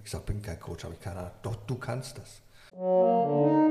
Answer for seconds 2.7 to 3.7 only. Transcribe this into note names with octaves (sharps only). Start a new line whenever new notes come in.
F#3
A#3
D3
D#4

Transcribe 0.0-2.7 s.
Ich sage, bin kein Coach, habe ich keine Ahnung. Doch, du kannst das.